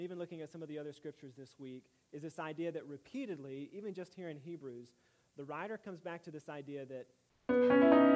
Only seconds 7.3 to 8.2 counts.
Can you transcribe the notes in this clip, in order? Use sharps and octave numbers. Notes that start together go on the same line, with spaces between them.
B3
C#4
E4
D#4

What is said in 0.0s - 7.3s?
even looking at some of the other scriptures this week is this idea that repeatedly, even just here in Hebrews, the writer comes back to this idea that,